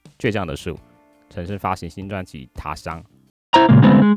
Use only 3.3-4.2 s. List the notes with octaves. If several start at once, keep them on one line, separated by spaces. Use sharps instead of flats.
E4 C5 A#5
A#2 C#3 G#3 A#3
D3 G3 G#3 B3 C4
G#3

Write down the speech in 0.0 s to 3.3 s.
《倔强的树》，陈升发行新专辑《他乡》，